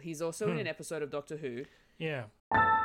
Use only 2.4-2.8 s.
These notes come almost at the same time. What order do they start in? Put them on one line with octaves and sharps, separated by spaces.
A5 A6 E6